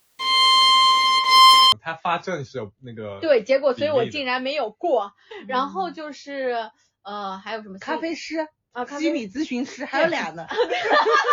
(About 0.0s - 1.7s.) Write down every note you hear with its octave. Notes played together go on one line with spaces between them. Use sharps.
C6
C6